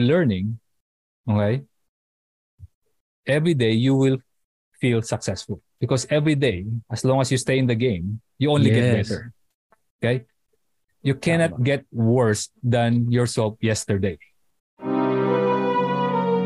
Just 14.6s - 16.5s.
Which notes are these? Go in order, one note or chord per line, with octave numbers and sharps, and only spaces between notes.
C3 E3 G3 C4 D#4
B4
C#3 F#3 B3
A#4